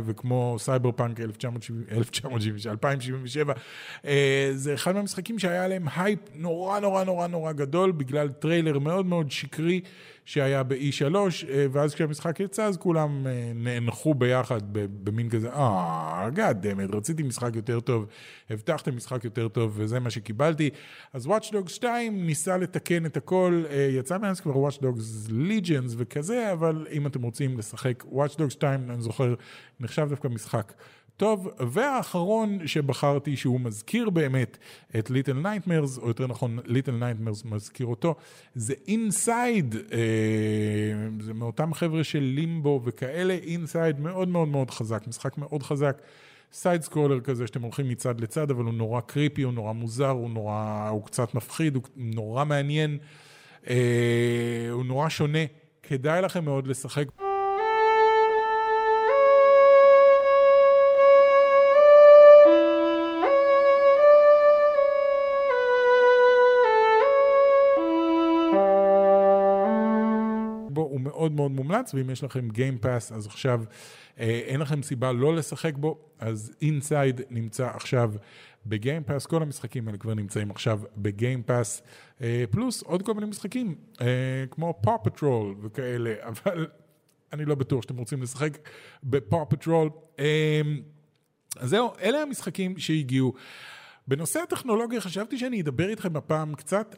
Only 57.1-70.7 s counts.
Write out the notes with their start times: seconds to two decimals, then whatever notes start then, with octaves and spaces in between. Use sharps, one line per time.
57.20 G4
57.59 A4
58.33 A4
59.09 C#5
60.23 C#5
60.98 C#5
61.74 D5
62.49 E4
63.24 C#5
64.00 D5
64.75 C#5
65.50 B4
66.64 A4
67.01 C#5
67.77 E4
68.52 G3
69.65 A3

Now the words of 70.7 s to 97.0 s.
בו, הוא מאוד מאוד מומלץ, ואם יש לכם Game Pass, אז עכשיו אה, אין לכם סיבה לא לשחק בו, אז Inside נמצא עכשיו ב Game Pass, כל המשחקים האלה כבר נמצאים עכשיו ב Game Pass, אה, פלוס עוד כל מיני משחקים, אה, כמו Paw Patrol וכאלה, אבל אני לא בטוח שאתם רוצים לשחק בפאו פטרול. אז זהו, אלה המשחקים שהגיעו. בנושא הטכנולוגיה חשבתי שאני אדבר איתכם הפעם קצת